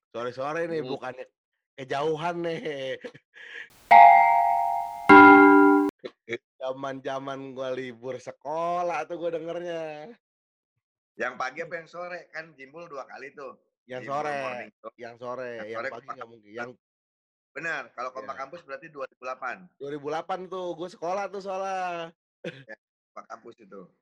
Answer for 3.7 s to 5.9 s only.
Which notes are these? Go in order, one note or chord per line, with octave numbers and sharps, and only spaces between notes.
F5 G5 G#5 A#5 C7
D4 G4 G5 B5 F6 C7